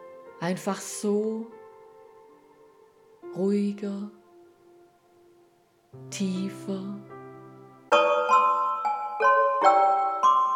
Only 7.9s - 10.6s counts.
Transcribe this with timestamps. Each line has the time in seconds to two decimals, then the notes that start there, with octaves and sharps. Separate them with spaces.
7.92 E4 B4 D5 A5 C#6 D#6
8.29 A5 C6 E6
8.85 G#5
9.20 A4 C#5 C6
9.62 E4 G4 D5 G5 E6
10.23 C6 D6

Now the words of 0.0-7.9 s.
Einfach so ruhiger, tiefer,